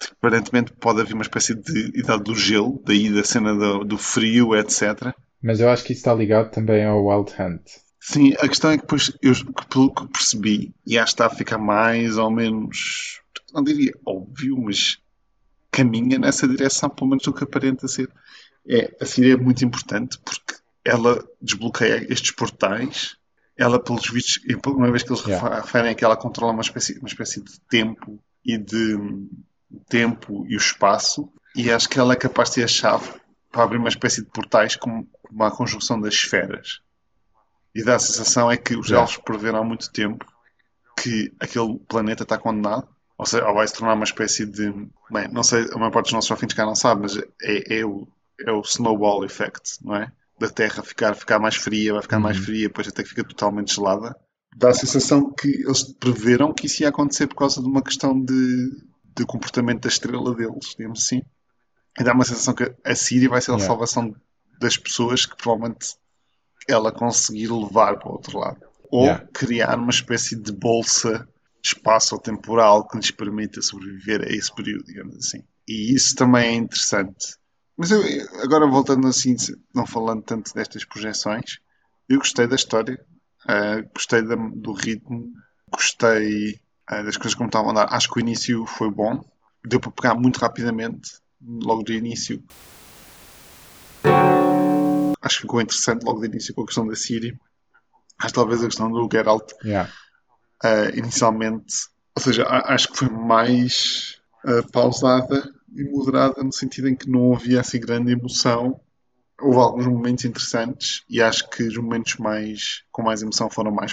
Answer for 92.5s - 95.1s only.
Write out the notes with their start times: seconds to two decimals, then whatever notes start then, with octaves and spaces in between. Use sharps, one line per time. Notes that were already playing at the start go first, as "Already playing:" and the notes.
94.04 D3 F#3 C4